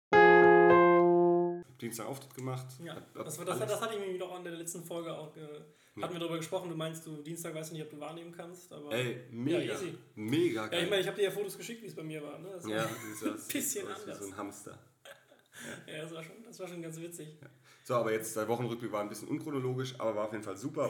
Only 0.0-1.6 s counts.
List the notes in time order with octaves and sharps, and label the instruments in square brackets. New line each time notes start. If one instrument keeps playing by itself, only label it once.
[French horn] F3 [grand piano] G#4
[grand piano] G#4
C5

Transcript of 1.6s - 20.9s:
Dienstag Auftritt gemacht. Ja, hab- hab das, war, das, das hatte ich mir doch in der letzten Folge auch. Äh, hatten wir darüber gesprochen. Du meinst, du Dienstag weißt du nicht, ob du wahrnehmen kannst. Aber Ey, mega. Ja, easy. mega Ja, geil. ich meine, ich habe dir ja Fotos geschickt, wie es bei mir war. Ne? Das ja, war- bisschen das war anders. So ein Hamster. Ja, das war, schon, das war schon ganz witzig. So, aber jetzt der Wochenrückblick war ein bisschen unchronologisch, aber war auf jeden Fall super